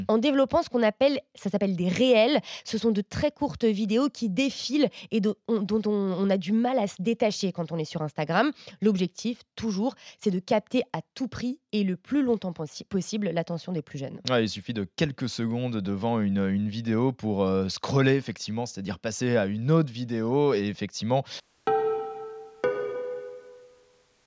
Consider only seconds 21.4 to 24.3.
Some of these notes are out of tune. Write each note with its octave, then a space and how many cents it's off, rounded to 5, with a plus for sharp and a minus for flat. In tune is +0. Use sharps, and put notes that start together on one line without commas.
A4 +0 G5 +0
G#4 -10 B4 +10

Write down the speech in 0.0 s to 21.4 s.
en développant ce qu'on appelle, ça s'appelle des réels. Ce sont de très courtes vidéos qui défilent et dont on, a du mal à se détacher quand on est sur Instagram. L'objectif, toujours, c'est de capter à tout prix le plus longtemps possible l'attention des plus jeunes. il suffit de quelques secondes devant une, vidéo pour euh, scroller, effectivement, c'est-à-dire passer à une autre vidéo et effectivement,